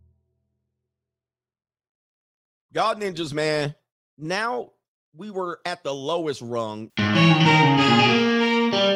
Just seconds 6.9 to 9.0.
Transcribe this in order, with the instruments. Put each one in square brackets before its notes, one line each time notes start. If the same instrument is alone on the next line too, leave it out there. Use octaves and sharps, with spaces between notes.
[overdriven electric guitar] G#2
[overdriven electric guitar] E3 [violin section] C#5
[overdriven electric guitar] D#3
E3
[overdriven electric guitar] D#3 [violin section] A#4
[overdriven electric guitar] C#3
[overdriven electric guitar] C#3 [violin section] G#4
[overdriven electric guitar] A#2
B2
A#3
[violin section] A#4
[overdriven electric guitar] G3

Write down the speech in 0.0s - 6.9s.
God ninjas, man. Now we were at the lowest rung.